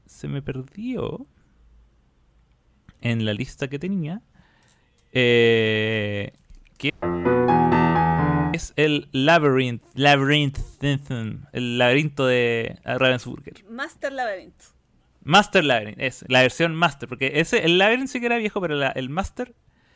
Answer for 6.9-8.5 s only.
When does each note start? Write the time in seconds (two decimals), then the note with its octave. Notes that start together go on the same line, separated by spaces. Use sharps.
7.02 F2
7.25 B2 B4
7.48 E2 G#5
7.72 E2 A5
7.95 E2 G#5
8.18 D3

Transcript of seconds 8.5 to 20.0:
es el Labyrinth, Labyrinth, el laberinto de Ravensburger. Master Labyrinth. Master Labyrinth, es la versión Master, porque ese, el Labyrinth sí que era viejo, pero la- el Master.